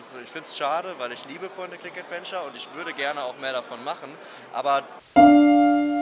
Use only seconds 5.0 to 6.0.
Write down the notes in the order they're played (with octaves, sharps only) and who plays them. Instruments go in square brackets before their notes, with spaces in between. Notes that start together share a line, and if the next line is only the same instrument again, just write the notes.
[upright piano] D4 F5